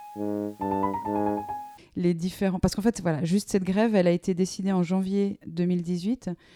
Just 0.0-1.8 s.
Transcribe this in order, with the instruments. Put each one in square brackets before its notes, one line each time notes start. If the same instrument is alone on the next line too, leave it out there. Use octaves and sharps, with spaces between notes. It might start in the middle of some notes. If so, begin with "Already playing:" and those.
Already playing: [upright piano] G#5
[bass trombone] G#2
[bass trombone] G2 [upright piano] A5
[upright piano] A5
B5
A#5
[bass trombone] G#2 [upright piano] A5
[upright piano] G#5
G#5
G#5
G#5